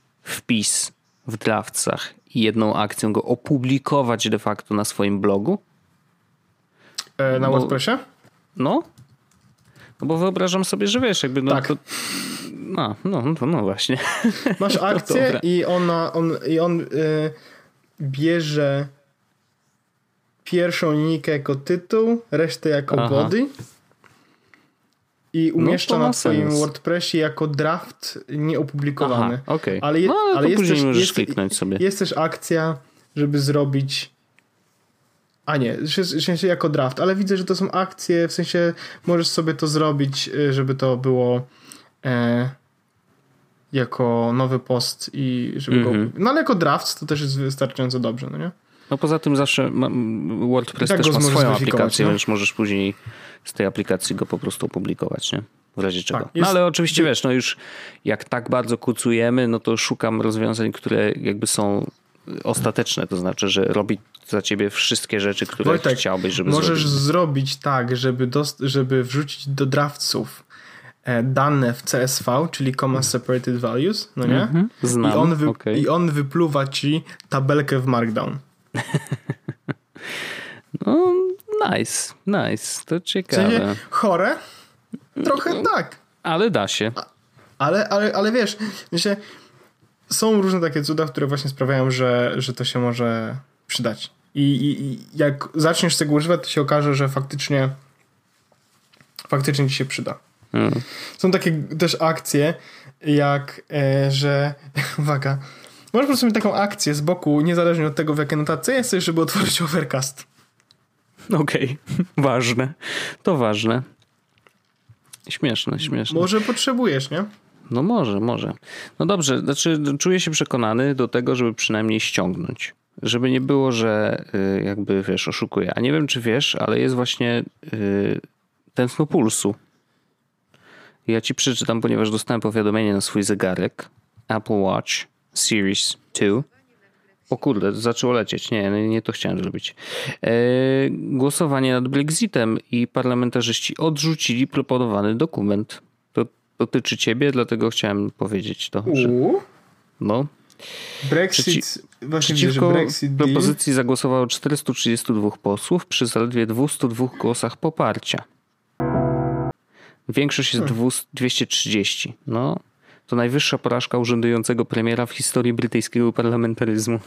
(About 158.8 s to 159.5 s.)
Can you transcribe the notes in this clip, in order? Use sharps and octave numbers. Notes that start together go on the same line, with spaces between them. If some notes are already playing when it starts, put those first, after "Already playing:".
Already playing: C#2 B2 B3 E4
C#2 B2 B3 E4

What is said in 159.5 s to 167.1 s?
Większość jest Hmm. 200 230. No, to najwyższa porażka urzędującego premiera w historii brytyjskiego parlamentaryzmu.